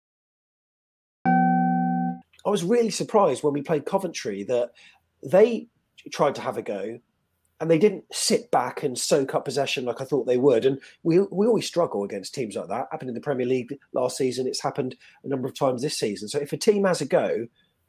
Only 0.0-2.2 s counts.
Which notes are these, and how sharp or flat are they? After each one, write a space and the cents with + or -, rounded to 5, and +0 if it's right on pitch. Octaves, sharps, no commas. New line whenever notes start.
F3 +20 B3 +0 G5 -35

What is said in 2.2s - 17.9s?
I was really surprised when we played Coventry that they tried to have a go and they didn't sit back and soak up possession like I thought they would. And we we always struggle against teams like that. Happened in the Premier League last season. It's happened a number of times this season. So if a team has a go,